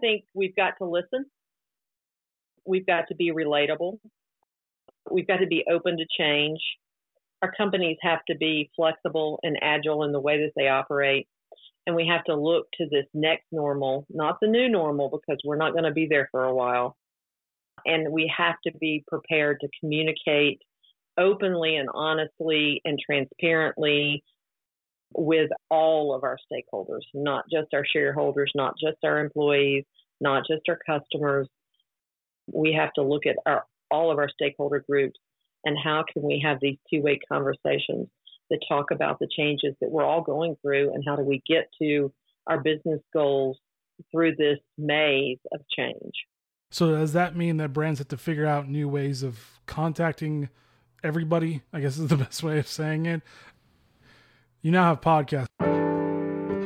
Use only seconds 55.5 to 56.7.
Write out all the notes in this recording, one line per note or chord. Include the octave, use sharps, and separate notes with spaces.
G2 E3 G3 D4 A4
G3